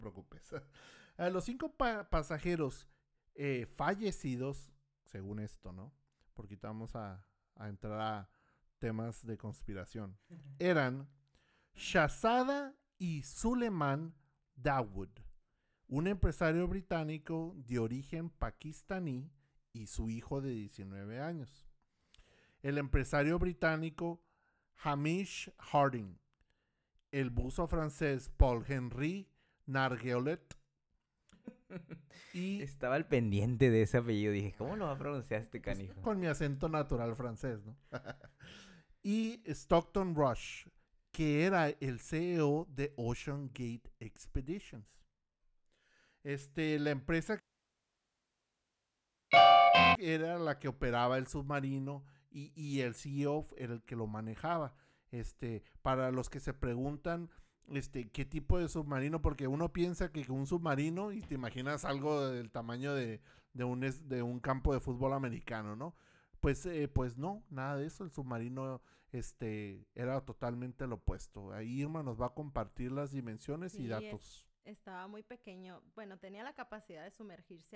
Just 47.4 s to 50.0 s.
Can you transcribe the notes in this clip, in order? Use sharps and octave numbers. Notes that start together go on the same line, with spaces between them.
C#5 D5 F5 G5
F2 B3 C5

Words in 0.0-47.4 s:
preocupes. los cinco pasajeros eh, fallecidos, según esto, ¿no? Porque vamos a, a, entrar a temas de conspiración. Eran Shazada y Suleiman Dawood, un empresario británico de origen pakistaní y su hijo de 19 años el empresario británico Hamish Harding, el buzo francés Paul Henry Nargeolet. y estaba al pendiente de ese apellido. Dije, ¿cómo lo va a pronunciar este pues, canijo? Con mi acento natural francés, ¿no? y Stockton Rush, que era el CEO de Ocean Gate Expeditions. Este, la empresa